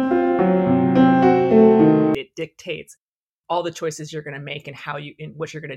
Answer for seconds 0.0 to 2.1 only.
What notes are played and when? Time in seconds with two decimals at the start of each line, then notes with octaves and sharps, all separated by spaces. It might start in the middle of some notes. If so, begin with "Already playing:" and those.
Already playing: C4
0.11 F4
0.39 F#3
0.67 C3
0.95 C4
1.22 F#4
1.51 A3
1.79 D#3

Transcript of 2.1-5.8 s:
it dictates all the choices you're going to make and how you, and what you're going to